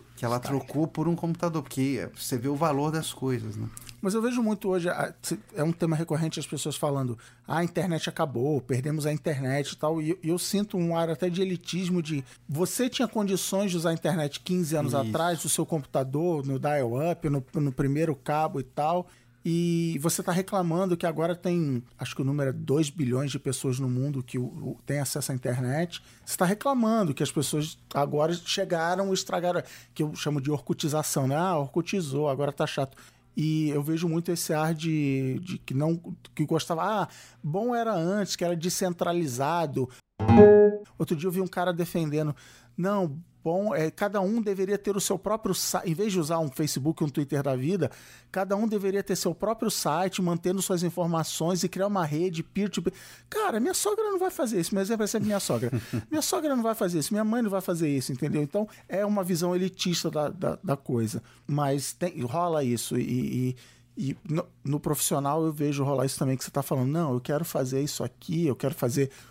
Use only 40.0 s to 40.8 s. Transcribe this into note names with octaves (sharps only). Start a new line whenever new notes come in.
A2
A#2
G#3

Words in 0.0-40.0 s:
que ela Style. trocou por um computador, porque você vê o valor das coisas, né? Mas eu vejo muito hoje, a- se- é um tema recorrente as pessoas falando, "Ah, a internet acabou, perdemos a internet e tal, e eu, e eu sinto um ar até de elitismo de você tinha condições de usar a internet 15 anos Isso. atrás, do seu computador, no dial-up, no, no primeiro cabo e tal, e você está reclamando que agora tem, acho que o número é 2 bilhões de pessoas no mundo que têm acesso à internet. Você está reclamando que as pessoas agora chegaram estragaram, que eu chamo de orcutização, né? Ah, orcutizou, agora tá chato. E eu vejo muito esse ar de, de que não que gostava. Ah, bom era antes, que era descentralizado.